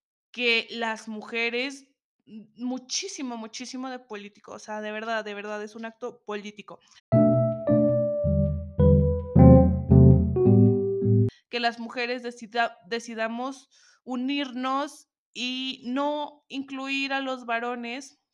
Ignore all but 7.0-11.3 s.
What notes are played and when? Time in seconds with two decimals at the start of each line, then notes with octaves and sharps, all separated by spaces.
7.12 B2 A3 D4 E5
7.67 B2 A3 D4 D5
8.24 E2 D3 G3
8.78 E2 D3 G3 B4
9.35 E2 C3 F#3 A3 C4
9.90 E2 C3 F#3 A3 C4
10.36 F#4
10.45 A2 G3 B3 G4
11.02 A2 G3 B3